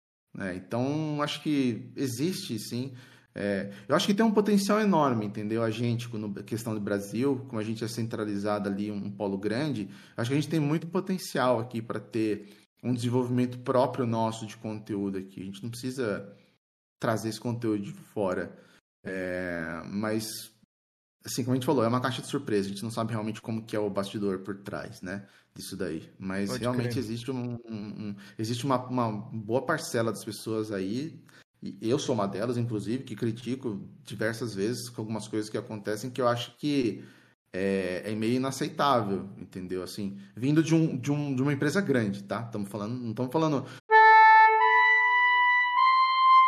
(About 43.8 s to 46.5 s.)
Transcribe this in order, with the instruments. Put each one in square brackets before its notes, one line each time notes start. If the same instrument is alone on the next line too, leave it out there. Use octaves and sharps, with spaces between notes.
[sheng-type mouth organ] A4
B5
C6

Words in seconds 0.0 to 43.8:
É, então, acho que existe, sim. É, eu acho que tem um potencial enorme, entendeu? A gente, na questão do Brasil, como a gente é centralizado ali, um polo grande, acho que a gente tem muito potencial aqui para ter um desenvolvimento próprio nosso de conteúdo aqui. A gente não precisa trazer esse conteúdo de fora. É, mas assim, como a gente falou, é uma caixa de surpresa. A gente não sabe realmente como que é o bastidor por trás, né? Disso daí. Mas Pode realmente crer. existe, um, um, um existe uma, uma, boa parcela das pessoas aí, eu sou uma delas, inclusive, que critico diversas vezes com algumas coisas que acontecem que eu acho que é, é meio inaceitável, entendeu? Assim, vindo de, um, de, um, de uma empresa grande, tá? Estamos falando, não estamos falando